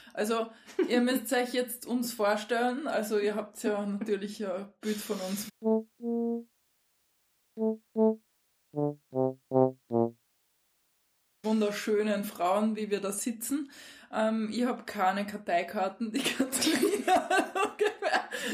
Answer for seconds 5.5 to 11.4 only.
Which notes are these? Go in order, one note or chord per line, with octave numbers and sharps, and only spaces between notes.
A3
A#3
A3
A3
D3
C3
C3
A#2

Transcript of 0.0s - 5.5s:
Also, ihr müsst euch jetzt uns vorstellen, also ihr habt ja natürlich ein Bild von uns